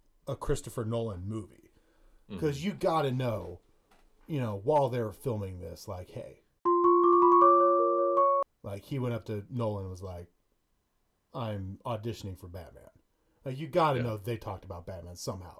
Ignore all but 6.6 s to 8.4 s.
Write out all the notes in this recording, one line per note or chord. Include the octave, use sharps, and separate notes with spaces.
F4 C6
F4 C#6
F4 D6
C#6
F4 B5
C#6
C#5 D6
C#5
A#4
C#5
C#5 C#6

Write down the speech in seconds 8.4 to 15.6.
like he went up to Nolan and was like, I'm auditioning for Batman. Like you got to Yeah. know they talked about Batman somehow.